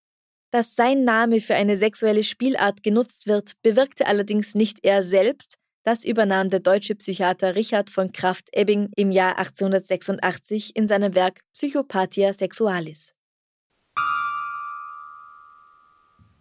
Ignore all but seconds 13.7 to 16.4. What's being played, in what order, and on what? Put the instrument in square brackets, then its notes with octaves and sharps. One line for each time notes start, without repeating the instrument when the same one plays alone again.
[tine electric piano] D6 D#6 F6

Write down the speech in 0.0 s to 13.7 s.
Dass sein Name für eine sexuelle Spielart genutzt wird, bewirkte allerdings nicht er selbst, das übernahm der deutsche Psychiater Richard von Kraft-Ebbing im Jahr 1886 in seinem Werk Psychopathia Sexualis.